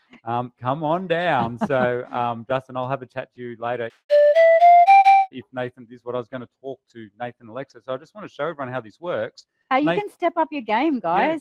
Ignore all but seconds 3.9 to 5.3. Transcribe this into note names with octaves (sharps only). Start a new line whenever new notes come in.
D5
E5
F5
G5
G5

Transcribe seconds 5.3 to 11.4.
If Nathan this is what I was going to talk to Nathan Alexa. So I just want to show everyone how this works. How you Nathan, can step up your game, guys.